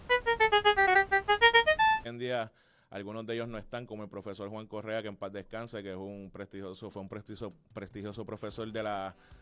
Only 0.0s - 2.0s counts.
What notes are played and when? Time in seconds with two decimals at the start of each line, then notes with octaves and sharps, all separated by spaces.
0.10 B4
0.27 A#4
0.40 A4
0.52 G#4
0.65 G#4
0.77 G4
0.87 F#4
0.95 G4
1.12 G4
1.29 G#4
1.42 A#4
1.54 A#4
1.67 D#5
1.79 A5